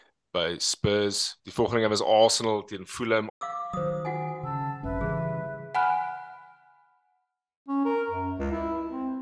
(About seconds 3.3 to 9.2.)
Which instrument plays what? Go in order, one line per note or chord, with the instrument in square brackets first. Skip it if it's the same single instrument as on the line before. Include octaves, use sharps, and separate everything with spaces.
[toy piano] F5 D6 E6
[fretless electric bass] D#3 F#3 [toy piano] C5 D#6
[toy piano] F#4 F#5 G#5
[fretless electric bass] C#3 [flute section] A5 E6
[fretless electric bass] G#1 F#2 C#4 [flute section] B4 E5
[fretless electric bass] C#3 E3 G3 [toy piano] G#4
[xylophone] F#5 G#5 B5 F6 F#6
[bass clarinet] C#4
A#4
F#2
C#2
E4
C4